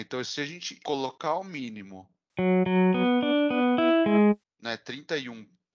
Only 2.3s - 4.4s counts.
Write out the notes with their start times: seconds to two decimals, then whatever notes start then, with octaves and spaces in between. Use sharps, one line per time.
2.39 F#3
2.66 F#3
2.94 B3
3.23 D4
3.50 B3
3.78 E4
4.06 G#3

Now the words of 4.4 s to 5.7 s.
né, 31,